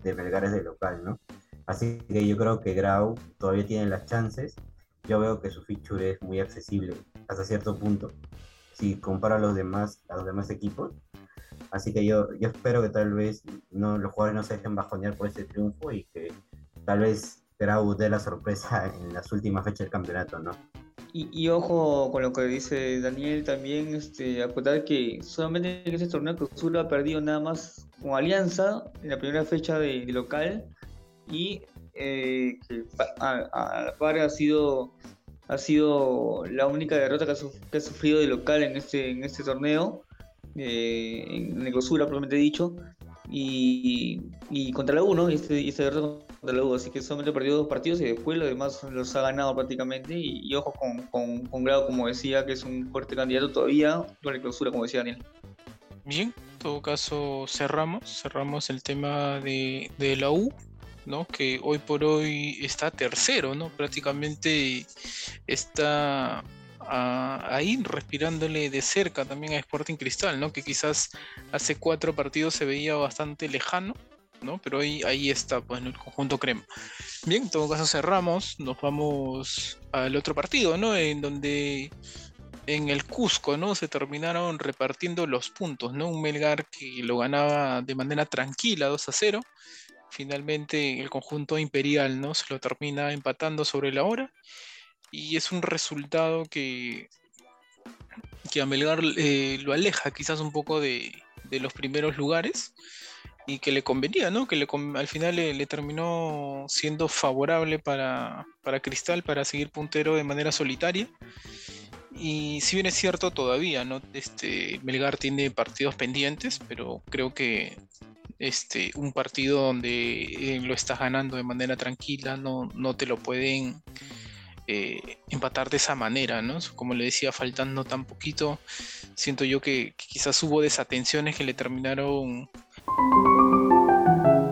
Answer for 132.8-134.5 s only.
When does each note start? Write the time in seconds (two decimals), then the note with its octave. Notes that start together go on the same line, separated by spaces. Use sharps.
132.88 C6
132.98 C4 B5
133.12 C6
133.16 G3
133.25 C#6
133.35 C4 D6
133.52 G3 D6
133.70 F4 A5
133.88 F4 G5
134.06 E3 F#5
134.24 C#3 E5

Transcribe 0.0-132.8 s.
de, Melgar es de local, ¿no? Así que yo creo que Grau todavía tiene las chances. Yo veo que su feature es muy accesible hasta cierto punto si comparo a los demás, a los demás equipos. Así que yo, yo espero que tal vez no, los jugadores no se dejen bajonear por este triunfo y que tal vez Grau dé la sorpresa en las últimas fechas del campeonato, ¿no? Y, y, ojo con lo que dice Daniel también, este, que solamente en ese torneo Cruzul ha perdido nada más con Alianza en la primera fecha de, local y eh, que a, la par ha sido ha sido la única derrota que ha, que ha sufrido de local en este, en este torneo, eh, en clausura propiamente dicho, y, y, contra la U, ¿no? Y y este derrota contra la U, así que solamente perdió dos partidos y después los demás los ha ganado prácticamente, y, y ojo con, con, con, Grado, como decía, que es un fuerte candidato todavía con la clausura, como decía Daniel. Bien, en todo caso cerramos, cerramos el tema de, de la U, ¿no? que hoy por hoy está tercero, ¿no? prácticamente está a, ahí respirándole de cerca también a Sporting Cristal, ¿no? que quizás hace cuatro partidos se veía bastante lejano, ¿no? pero ahí, ahí está pues, en el conjunto crema. Bien, en todo caso cerramos, nos vamos al otro partido, ¿no? en donde en el Cusco, ¿no? Se terminaron repartiendo los puntos, ¿no? Un Melgar que lo ganaba de manera tranquila, 2 a 0, finalmente el conjunto imperial no se lo termina empatando sobre la hora y es un resultado que que a Melgar eh, lo aleja quizás un poco de, de, los primeros lugares y que le convenía, ¿no? Que le, al final le, le terminó siendo favorable para, para, Cristal para seguir puntero de manera solitaria. Y si bien es cierto todavía, ¿no? Este, Melgar tiene partidos pendientes, pero creo que este, un partido donde eh, lo estás ganando de manera tranquila, no, no te lo pueden eh, empatar de esa manera, ¿no? Como le decía, faltando tan poquito, siento yo que, quizás hubo desatenciones que le terminaron